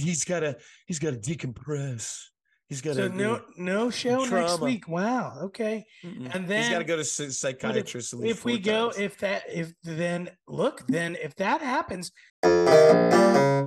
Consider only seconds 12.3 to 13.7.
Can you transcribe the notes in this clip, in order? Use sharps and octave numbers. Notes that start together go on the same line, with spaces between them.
F2
C3 D#3
A#1
A#2 G3
C#3